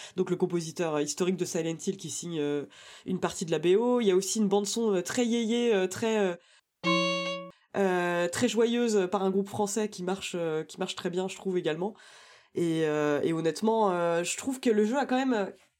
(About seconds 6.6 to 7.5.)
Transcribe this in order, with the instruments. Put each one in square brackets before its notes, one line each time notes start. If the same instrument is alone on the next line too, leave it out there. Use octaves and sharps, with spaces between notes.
[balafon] F3 E4 C6 [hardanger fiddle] C#5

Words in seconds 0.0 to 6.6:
donc le compositeur historique de Silent Hill qui signe une partie de la BO il y a aussi une bande son très yéyé très